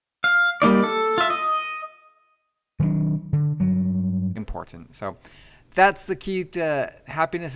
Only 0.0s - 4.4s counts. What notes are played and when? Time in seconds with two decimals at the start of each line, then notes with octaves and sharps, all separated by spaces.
0.24 F5
0.62 G3 A#3 D#4 D5
0.84 A4
1.18 F4 E5
1.30 D#5
2.80 D#3 F#3 G#3 D4
3.33 D3
3.60 G2 F#3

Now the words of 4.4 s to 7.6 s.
important. So that's the key to happiness,